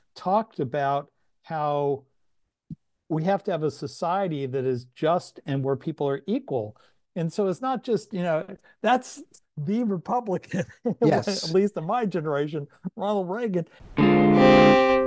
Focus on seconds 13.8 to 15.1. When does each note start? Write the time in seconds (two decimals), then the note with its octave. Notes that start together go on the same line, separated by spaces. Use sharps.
13.98 D3 G#3 F4
14.36 C4 G4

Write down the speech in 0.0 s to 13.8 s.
talked about how we have to have a society that is just and where people are equal. And so it's not just, you know, that's the Republican, yes. at least in my generation, Ronald Reagan.